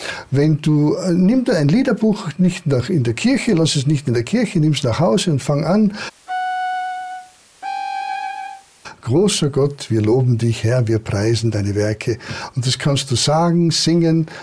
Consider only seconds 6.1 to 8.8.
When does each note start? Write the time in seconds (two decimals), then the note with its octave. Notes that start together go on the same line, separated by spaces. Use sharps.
6.28 F#5
7.63 G5 G#5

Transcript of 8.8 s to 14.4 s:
großer Gott, wir loben dich, Herr, wir preisen deine Werke. Und das kannst du sagen, singen,